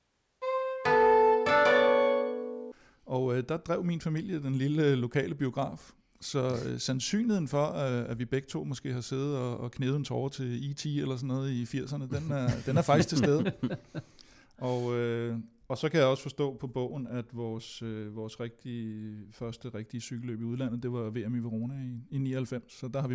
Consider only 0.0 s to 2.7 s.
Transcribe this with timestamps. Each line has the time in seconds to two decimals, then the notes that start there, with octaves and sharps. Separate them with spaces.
0.42 C5
0.85 B3 A4
1.46 D4 A4 D5
1.65 B3 C#5 D5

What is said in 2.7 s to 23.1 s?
Og øh, der drev min familie den lille lokale biograf. Så øh, sandsynligheden for, øh, at vi begge to måske har siddet og, og knædet en tårer til E.T. eller sådan noget i 80'erne, den er, den er faktisk til stede. Og, øh, og så kan jeg også forstå på bogen, at vores, øh, vores rigtige, første rigtige cykelløb i udlandet, det var VM i Verona i, i 99, så der har vi